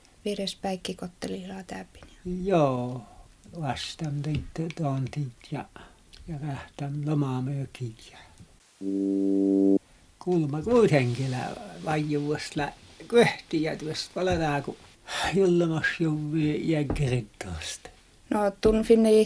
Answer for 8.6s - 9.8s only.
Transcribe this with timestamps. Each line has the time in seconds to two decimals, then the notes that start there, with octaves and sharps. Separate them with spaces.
8.82 G2